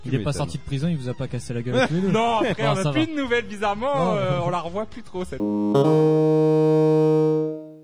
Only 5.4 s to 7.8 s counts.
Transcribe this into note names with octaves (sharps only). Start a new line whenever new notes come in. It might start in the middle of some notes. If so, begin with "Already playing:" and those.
Already playing: G#2
C#3
D#3